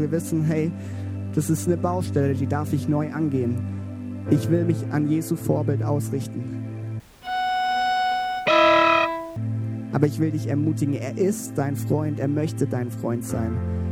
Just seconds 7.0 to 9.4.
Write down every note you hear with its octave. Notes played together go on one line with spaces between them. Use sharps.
F#5
E4 D#5 E5